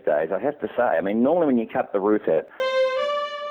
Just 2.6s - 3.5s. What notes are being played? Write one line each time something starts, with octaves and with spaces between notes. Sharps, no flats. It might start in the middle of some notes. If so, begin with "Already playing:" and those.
Already playing: C5
D5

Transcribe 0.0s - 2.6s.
days, I have to say. I mean, normally when you cut the roof out,